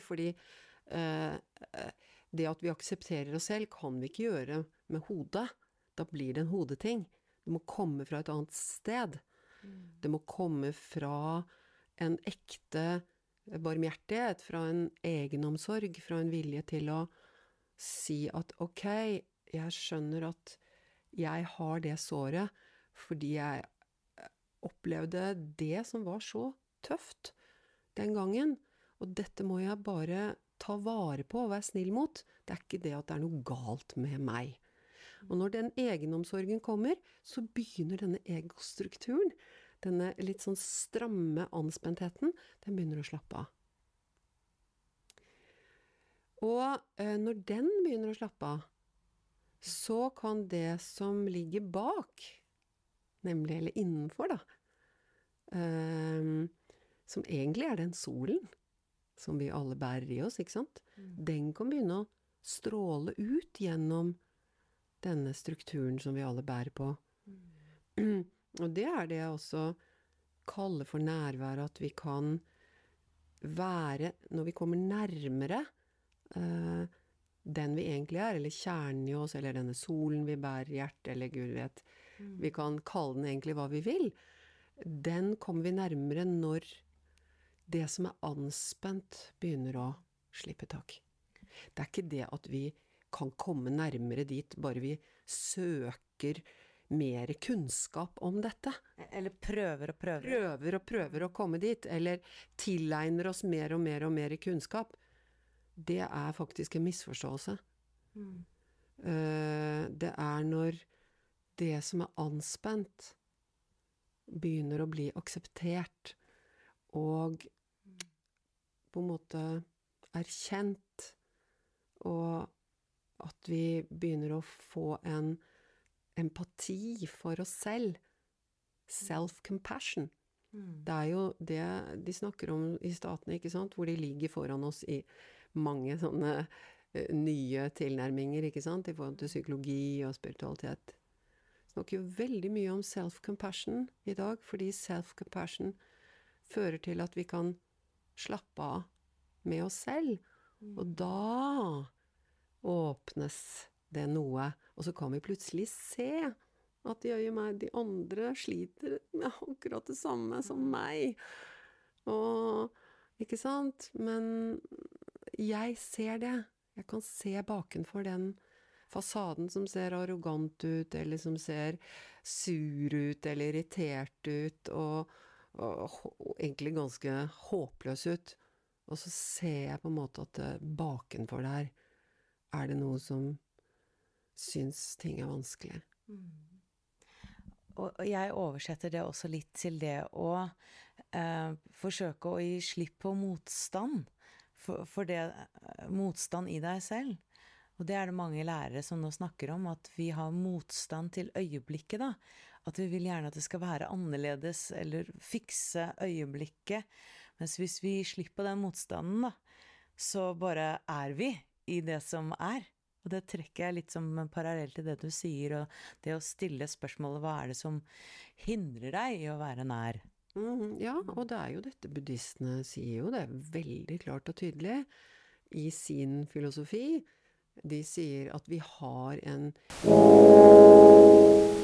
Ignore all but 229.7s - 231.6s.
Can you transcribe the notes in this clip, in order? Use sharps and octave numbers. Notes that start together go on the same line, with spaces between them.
A1 G#3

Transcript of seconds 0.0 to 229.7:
Fordi eh, det at vi aksepterer oss selv, kan vi ikke gjøre med hodet. Da blir det en hodeting. Det må komme fra et annet sted. Mm. Det må komme fra en ekte barmhjertighet, fra en egenomsorg, fra en vilje til å si at ok, jeg skjønner at jeg har det såret fordi jeg eh, opplevde det som var så tøft den gangen. Og dette må jeg bare ta vare på og være snill mot. Det er ikke det at det er noe galt med meg. Og når den egenomsorgen kommer, så begynner denne egostrukturen, denne litt sånn stramme anspentheten, den begynner å slappe av. Og eh, når den begynner å slappe av, så kan det som ligger bak, nemlig eller innenfor, da um, Som egentlig er den solen som vi alle bærer i oss, ikke sant? Mm. Den kan begynne å stråle ut gjennom denne strukturen som vi alle bærer på. Og det er det jeg også kaller for nærværet, at vi kan være, når vi kommer nærmere eh, den vi egentlig er, eller kjernen i oss, eller denne solen vi bærer i hjertet, eller gud vet Vi kan kalle den egentlig hva vi vil. Den kommer vi nærmere når det som er anspent, begynner å slippe tak. Det er ikke det at vi kan komme nærmere dit bare vi søker mer kunnskap om dette. Eller prøver og prøver. Prøver og prøver å komme dit, eller tilegner oss mer og mer og mer kunnskap. Det er faktisk en misforståelse. Mm. det er når det som er anspent, begynner å bli akseptert og på en måte erkjent, og at vi begynner å få en empati for oss selv. Self-compassion. Det er jo det de snakker om i statene, ikke sant, hvor de ligger foran oss i mange sånne eh, nye tilnærminger, ikke sant, i forhold til psykologi og spiritualitet. Snakker jo veldig mye om self-compassion i dag, fordi self-compassion fører til at vi kan slappe av med oss selv. Og da åpnes det noe, og så kan vi plutselig se at jøye meg, de andre sliter med akkurat det samme som meg. Og Ikke sant? Men jeg ser det. Jeg kan se bakenfor den fasaden som ser arrogant ut, eller som ser sur ut, eller irritert ut, og, og, og egentlig ganske håpløs ut. Og så ser jeg på en måte at bakenfor der er det noe som syns ting er vanskelig. Mm. og jeg oversetter det også litt til det å eh, forsøke å gi slipp på motstand. For, for det eh, motstand i deg selv. Og det er det mange lærere som nå snakker om, at vi har motstand til øyeblikket, da. At vi vil gjerne at det skal være annerledes, eller fikse øyeblikket. Mens hvis vi slipper den motstanden, da, så bare er vi i det som er. Og det trekker jeg litt som parallell til det du sier, og det å stille spørsmålet hva er det som hindrer deg i å være nær? Mhm, ja, og det er jo dette buddhistene sier jo det er veldig klart og tydelig i sin filosofi. De sier at vi har en